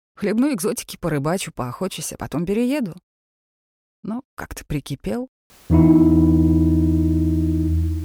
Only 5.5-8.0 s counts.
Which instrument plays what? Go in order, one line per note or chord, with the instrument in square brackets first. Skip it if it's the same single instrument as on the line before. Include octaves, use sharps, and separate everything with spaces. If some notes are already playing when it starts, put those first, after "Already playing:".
[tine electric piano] E2 E3 D#4 E4